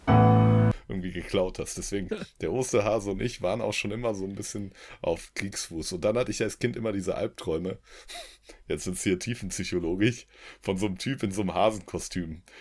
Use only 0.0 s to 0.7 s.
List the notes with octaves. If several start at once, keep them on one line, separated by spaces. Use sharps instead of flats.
A1 A2 E3 B3 F#5